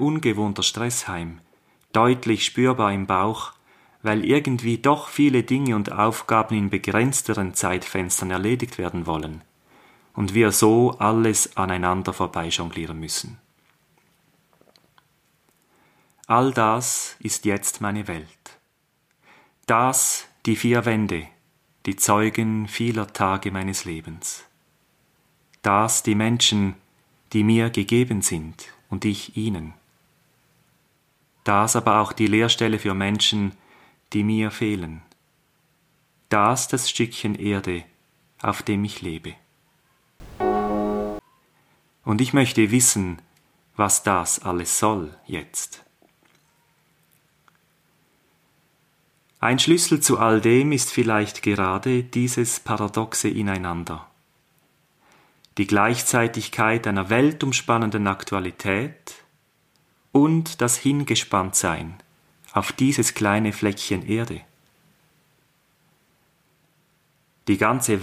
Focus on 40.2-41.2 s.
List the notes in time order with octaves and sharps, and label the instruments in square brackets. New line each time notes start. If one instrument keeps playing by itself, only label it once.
[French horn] G#2 [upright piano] F#4
[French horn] G#2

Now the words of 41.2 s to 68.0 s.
Und ich möchte wissen, was das alles soll jetzt. Ein Schlüssel zu all dem ist vielleicht gerade dieses paradoxe Ineinander. Die Gleichzeitigkeit einer weltumspannenden Aktualität und das Hingespanntsein auf dieses kleine Fleckchen Erde. Die ganze